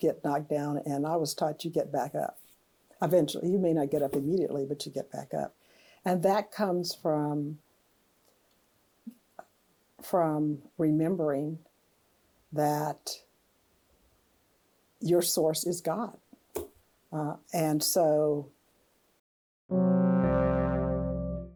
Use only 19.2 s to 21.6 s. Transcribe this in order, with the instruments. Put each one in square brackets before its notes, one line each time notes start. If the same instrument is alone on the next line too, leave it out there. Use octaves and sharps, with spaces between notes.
[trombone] C3 [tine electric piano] F#3
[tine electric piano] C2 F3 D5